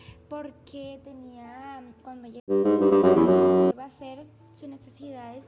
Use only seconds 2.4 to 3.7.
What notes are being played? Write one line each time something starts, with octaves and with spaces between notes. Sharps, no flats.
G2
G#2
G2
G2
F#2
E2
F#2